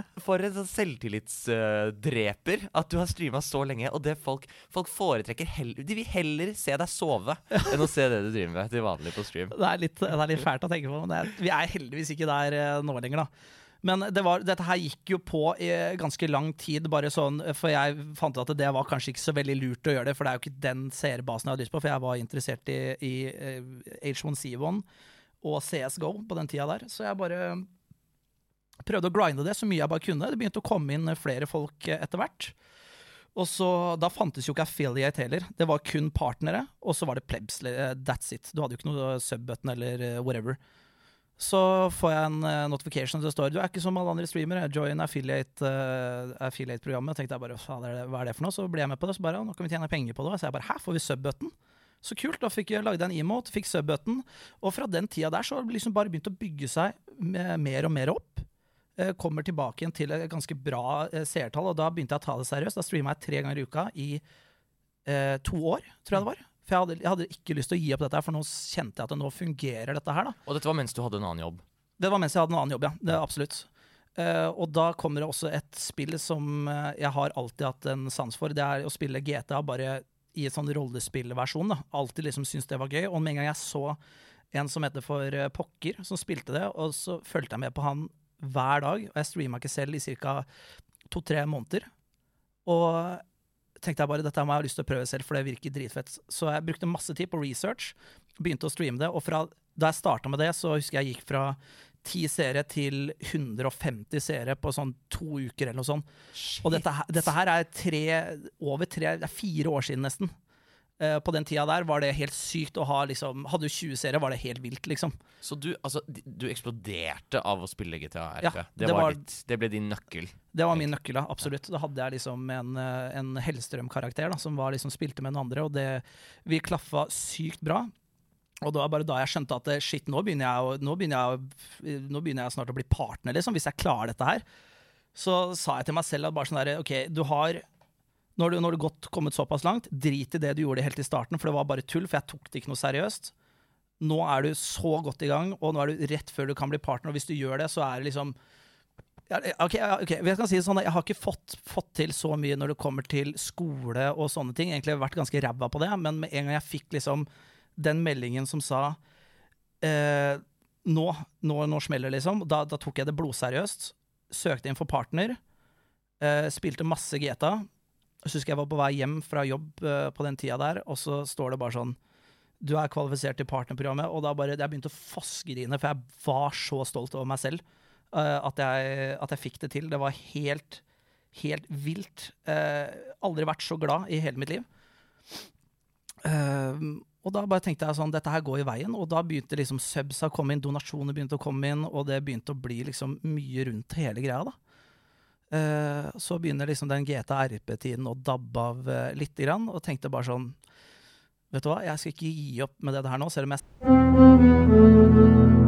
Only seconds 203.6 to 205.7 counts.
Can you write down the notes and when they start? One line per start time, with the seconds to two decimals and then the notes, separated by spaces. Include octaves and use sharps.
203.84 E2 B2 C4
204.13 C4
204.40 B3
204.69 A3
205.12 A3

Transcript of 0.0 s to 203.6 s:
for en sånn selvtillitsdreper at du har streama så lenge, og det folk Folk foretrekker heller De vil heller se deg sove enn å se det du driver med til vanlig på stream. Det er litt, det er litt fælt å tenke på. Men det vi er heldigvis ikke der eh, nå lenger, da. Men det var, dette her gikk jo på i ganske lang tid, bare sånn, for jeg fant ut at det var kanskje ikke så veldig lurt å gjøre det, for det er jo ikke den seerbasen jeg hadde lyst på, for jeg var interessert i, i eh, H1C1 og CSGO på den tida der, så jeg bare prøvde å grinde det så mye jeg bare kunne. Det begynte å komme inn flere folk eh, etter hvert. Og så, Da fantes jo ikke affiliate heller. Det var kun partnere, og så var det plebs. eh, That's it. Du hadde jo ikke noe subbutton eller eh, whatever. Så får jeg en uh, notification det står Du er ikke som alle andre streamere. Join affiliate, eh, affiliate-programmet. tenkte jeg bare, "Faen, er det- hva er det for noe? Så ble jeg med på det. Så bare, nå kan vi tjene penger på det. Så jeg bare, hæ, får vi subbutton? Så kult. Da fikk jeg lagde en emote, fikk subbutton. Og fra den tida der så har det liksom bare begynt å bygge seg mer og mer opp. Eh, Kommer tilbake igjen til et ganske bra seertall, og da begynte jeg å ta det seriøst. Da streama jeg tre ganger i uka i eh, to år, tror jeg det var. For jeg hadde, jeg hadde ikke lyst til å gi opp dette, her, for nå kjente jeg at det nå fungerer dette her. da. Og dette var mens du hadde en annen jobb. Det var mens jeg hadde en annen jobb, ja. Det absolutt. Uh, og da kommer det også et spill som eh, jeg har alltid hatt en sans for. Det er å spille GTA bare i en sånn rollespillversjon. da. Alltid liksom syntes det var gøy. Og med en gang jeg så en som heter for eh, Pokker, som spilte det, og så fulgte jeg med på han hver dag. Og jeg streama ikke selv i ca. to-tre måneder. Og tenkte jeg bare dette må jeg ha lyst til å prøve selv, for det virker dritfett. Så jeg brukte masse tid på research, begynte å streame det. Og fra da jeg starta med det, så husker jeg gikk fra 10 seere til 150 seere på sånn to uker eller noe sånt. Shit. Og dette, dette her er tre, over tre, det er fire år siden nesten. Eh, på den tida der var det helt sykt å ha liksom Hadde du 20 seere, var det helt vilt, liksom. Så du, altså, du eksploderte av å spille GTA RP. Ja, det, det var ditt, det ble din nøkkel. Det var min nøkkel, absolutt. Da hadde jeg liksom en, eh, en Hellstrøm-karakter som var liksom spilte med noen andre, og det, vi klaffa sykt bra. Og det var bare da jeg skjønte at eh, shit, nå begynner jeg, nå begynner jeg, nå begynner jeg snart å bli partner, liksom, hvis jeg klarer dette her. Så sa jeg til meg selv at bare sånn der, ok, du har når du, når du godt kommet såpass langt, drit i det du gjorde helt i starten, for det var bare tull, for jeg tok det ikke noe seriøst. Nå er du så godt i gang, og nå er du rett før du kan bli partner, og hvis du gjør det, så er det liksom ok, okay. jeg si sånn Jeg har ikke fått, fått til så mye når det kommer til skole og sånne ting. Egentlig har jeg vært ganske ræva på det, men med en gang jeg fikk liksom den meldingen som sa eh, nå, nå, nå smeller det, liksom, da, da tok jeg det blodseriøst. Søkte inn for partner. Eh, spilte masse GTA. Så husker jeg var på vei hjem fra jobb eh, på den tida der, og så står det bare sånn Du er kvalifisert til partnerprogrammet, og da bare Jeg begynte å fossgrine, for jeg var så stolt over meg selv eh, at, jeg, at jeg fikk det til. Det var helt, helt vilt. Eh, aldri vært så glad i hele mitt liv. Uh, og da bare tenkte jeg sånn, dette her går i veien, og da begynte liksom subs å komme inn, donasjoner begynte å komme inn, og det begynte å bli liksom mye rundt hele greia, da. Eh, så begynner liksom den GTA RP-tiden å dabbe av litt lite grann, og tenkte bare sånn Vet du hva, jeg skal ikke gi opp med det her nå, selv om jeg